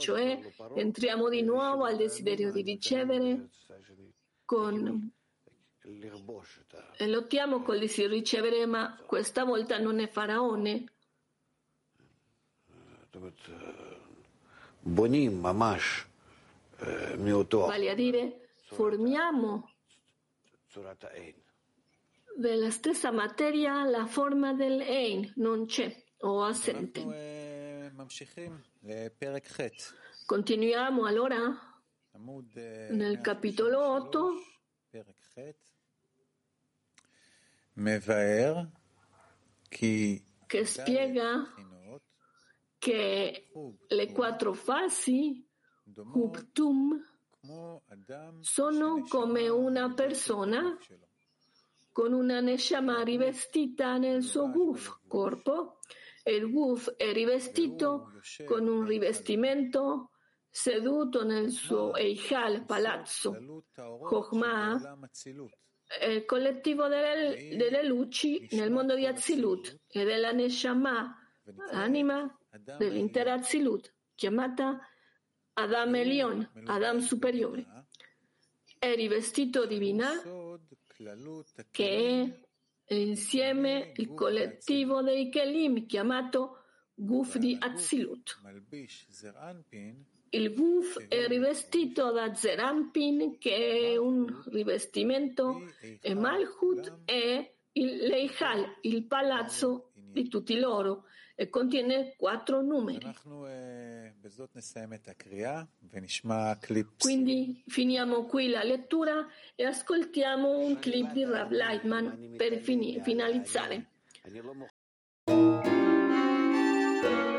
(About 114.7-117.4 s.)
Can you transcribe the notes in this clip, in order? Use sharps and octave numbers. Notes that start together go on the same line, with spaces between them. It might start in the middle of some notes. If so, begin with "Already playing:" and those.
A#2 E4 D#5 A5
G3 C#4 D#4 F4
C4 F#4
G4 A5
A#3 C#4 B4 C#5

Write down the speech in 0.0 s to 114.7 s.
cioè entriamo di nuovo al desiderio di ricevere con e lottiamo con il di ricevere, ma questa volta non è faraone. Vale a dire, formiamo della stessa materia la forma del Ein, non c'è o assente. Continuiamo allora? Nel capitolo 8 che spiega che le quattro fasi Huptum sono come una persona con una Neshama rivestita nel suo guf, corpo, e il guf è rivestito con un rivestimento seduto nel suo Eichal, palazzo, Chokhmah, il collettivo delle, delle, luci nel mondo di Azilut e della Neshama, anima dell'intera Azilut. chiamata Adam Elion, Adam superiore. È rivestito di Binah, che è insieme il collettivo dei Kelim chiamato Guf di Azilut. Il Guf è rivestito da Zerampin, che è un rivestimento, e Malchut è il Leihal, il palazzo di tutti loro, e contiene quattro numeri. Quindi finiamo qui la lettura e ascoltiamo un clip di Rav Leitman per finalizzare.